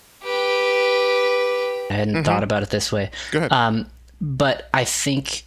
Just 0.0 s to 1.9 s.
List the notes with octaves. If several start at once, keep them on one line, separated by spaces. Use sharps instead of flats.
G4 B4